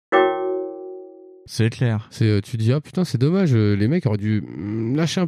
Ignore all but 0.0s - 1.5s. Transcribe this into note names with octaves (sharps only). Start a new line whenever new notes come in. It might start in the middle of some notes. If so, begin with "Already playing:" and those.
E4 F#4 A#4 C#5 G5 D6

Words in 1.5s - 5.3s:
C'est clair. C'est, euh, tu dis, ah putain, c'est dommage, les mecs auraient dû mm, lâcher un